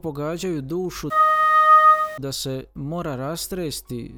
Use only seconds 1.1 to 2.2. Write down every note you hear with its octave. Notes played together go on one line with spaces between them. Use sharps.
D#5